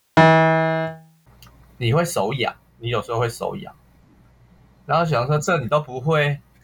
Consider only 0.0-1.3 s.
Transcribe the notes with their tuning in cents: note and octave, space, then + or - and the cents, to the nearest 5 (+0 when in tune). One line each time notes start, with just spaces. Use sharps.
E3 -40